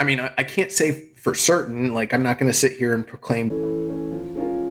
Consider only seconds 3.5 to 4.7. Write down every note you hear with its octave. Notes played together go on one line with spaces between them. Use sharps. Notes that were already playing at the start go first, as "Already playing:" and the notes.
Already playing: E3 A3 C#4
E3
A3 C#4
F3
G#3 C#4 F4 A#4